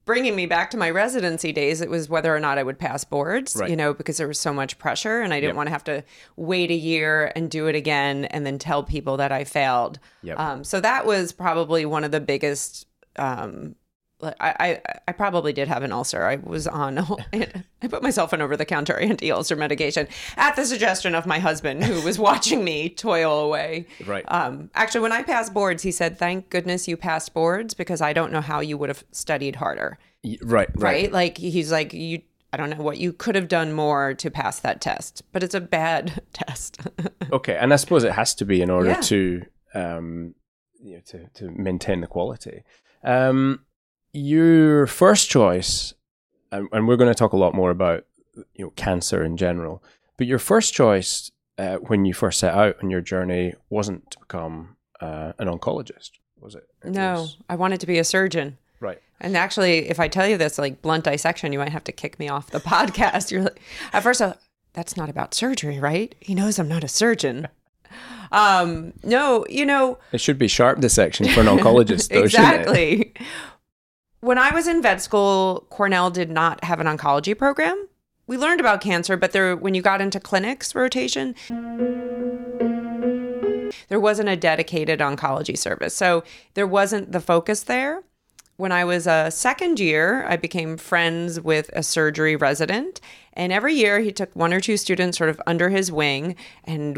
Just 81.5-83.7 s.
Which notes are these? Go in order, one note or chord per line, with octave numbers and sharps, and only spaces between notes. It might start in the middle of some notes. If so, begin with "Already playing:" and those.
Already playing: A#3
B3
B3
A#3
B3
G#4